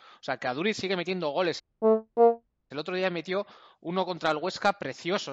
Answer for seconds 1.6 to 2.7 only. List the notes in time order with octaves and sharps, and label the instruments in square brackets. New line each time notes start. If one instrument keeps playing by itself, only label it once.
[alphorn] A3
A#3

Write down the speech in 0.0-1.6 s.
O sea, que Aduri sigue metiendo goles.